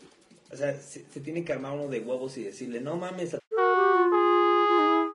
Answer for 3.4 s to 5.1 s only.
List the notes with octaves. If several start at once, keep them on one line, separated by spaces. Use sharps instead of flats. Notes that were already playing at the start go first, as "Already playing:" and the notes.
A4
F#4 A#4
G4
F4
G#4
F4
D#4
E4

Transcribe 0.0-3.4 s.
o sea, se, se tiene que armar uno de huevos y decirle, no mames, a